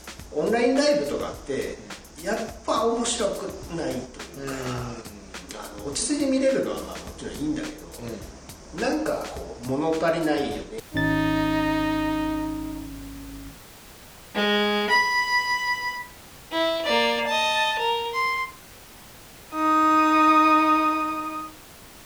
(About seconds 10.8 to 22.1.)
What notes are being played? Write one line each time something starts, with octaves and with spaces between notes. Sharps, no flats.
G#1 C#4 D#4 A6
G#3
B5
E4
A#3 D5
D#5 A5
A#4
C6
D#4 D#6